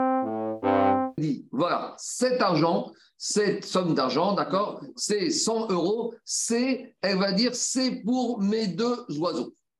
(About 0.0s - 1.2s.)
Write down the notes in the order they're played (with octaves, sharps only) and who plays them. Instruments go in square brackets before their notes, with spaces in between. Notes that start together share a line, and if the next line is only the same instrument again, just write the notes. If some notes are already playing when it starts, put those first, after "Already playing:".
Already playing: [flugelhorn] C4
[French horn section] A2
[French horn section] G2 [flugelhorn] C4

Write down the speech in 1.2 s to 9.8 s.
dit voilà, cet argent, cette somme d'argent, d'accord, c'est 100 euros, c'est, elle va dire, c'est pour mes deux oiseaux.